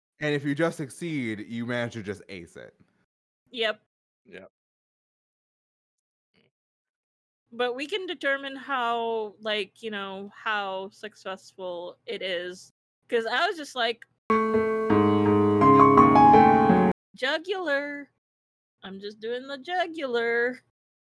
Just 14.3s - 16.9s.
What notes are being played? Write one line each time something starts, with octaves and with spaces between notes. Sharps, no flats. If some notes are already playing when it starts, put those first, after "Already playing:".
Already playing: A3 C#6
A3
G#2
G#2
C#3 C6
C#6
D#2 C#6
G#5
A3 G5
F#3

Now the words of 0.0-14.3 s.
And if you just succeed, you manage to just ace it. Yep. Yep. But we can determine how, like, you know, how successful it is. Because I was just like,